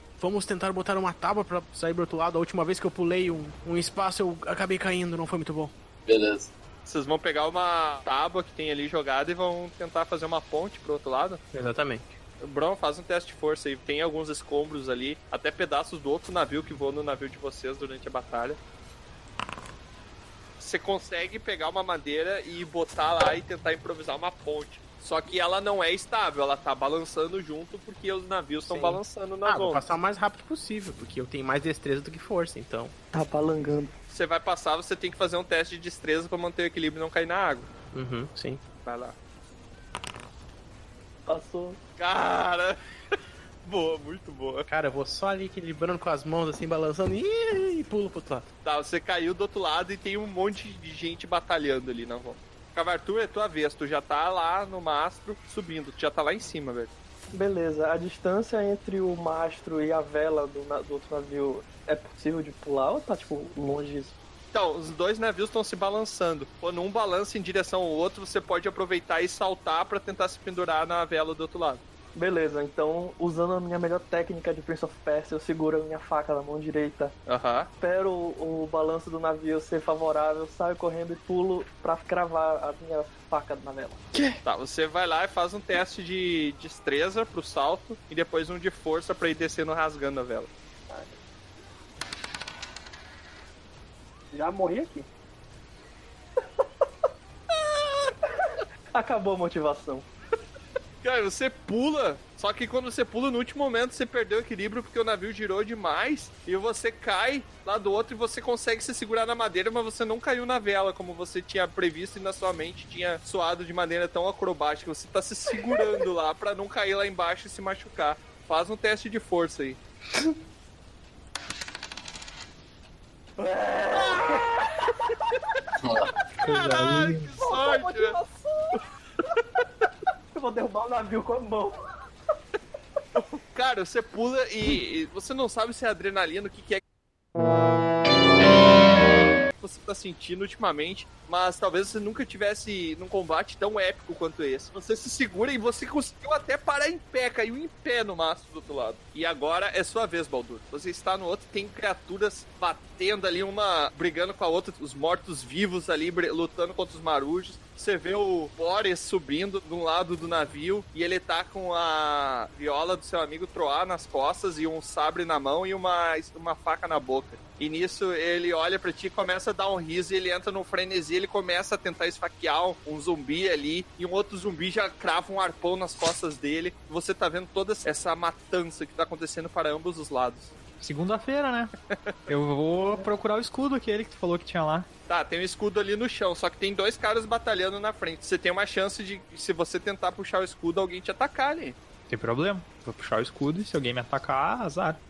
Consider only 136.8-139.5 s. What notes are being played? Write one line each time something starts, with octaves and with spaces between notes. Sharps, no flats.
A#2 E3
F#2 C3 D5
F2 G3 C6
D#2 C#5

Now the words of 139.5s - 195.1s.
que você tá sentindo ultimamente, mas talvez você nunca tivesse num combate tão épico quanto esse. Você se segura e você conseguiu até parar em pé, caiu em pé no mastro do outro lado. E agora é sua vez, Baldur. Você está no outro, tem criaturas batendo ali, uma brigando com a outra, os mortos-vivos ali lutando contra os marujos. Você vê o Boris subindo de um lado do navio e ele tá com a viola do seu amigo Troar nas costas e um sabre na mão e uma, uma faca na boca. E nisso ele olha pra ti, começa a dar um riso e ele entra no frenesi, ele começa a tentar esfaquear um zumbi ali e um outro zumbi já crava um arpão nas costas dele. Você tá vendo toda essa matança que tá acontecendo para ambos os lados. Segunda-feira, né? Eu vou procurar o escudo aquele que tu falou que tinha lá. Tá, tem um escudo ali no chão, só que tem dois caras batalhando na frente. Você tem uma chance de, se você tentar puxar o escudo, alguém te atacar ali. Tem problema. Vou puxar o escudo e se alguém me atacar, azar.